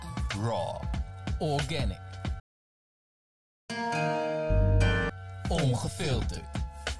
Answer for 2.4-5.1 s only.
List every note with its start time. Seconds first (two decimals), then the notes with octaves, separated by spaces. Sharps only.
3.70 A#3
3.92 D#3 G#5
4.50 G1
4.80 F2 D5 G5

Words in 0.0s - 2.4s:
Raw. Organic.